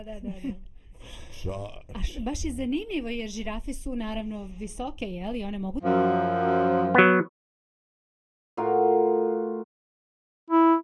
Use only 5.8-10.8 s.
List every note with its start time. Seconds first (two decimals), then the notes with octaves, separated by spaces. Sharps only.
5.83 F#2 F3
6.95 F#3 B3
8.57 A2 F4 F#4 A#4
10.50 E4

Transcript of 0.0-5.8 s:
da, da. da. Ša, A š, baš je zanimljivo jer žirafe su naravno visoke, jeli? One mogu